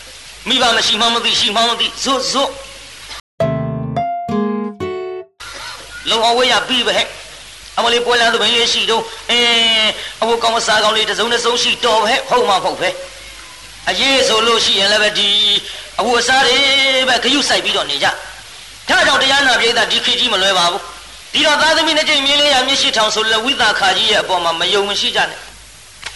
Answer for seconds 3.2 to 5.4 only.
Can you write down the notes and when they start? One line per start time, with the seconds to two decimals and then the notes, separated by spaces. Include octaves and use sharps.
3.40 D#2 C3 A3 E5
3.96 F5
4.28 G#3 A#3
4.80 F#4 A4 E5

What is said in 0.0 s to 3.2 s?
မိဘမရှိမှမသိရှိမှမသိဇွတ်ဇွတ်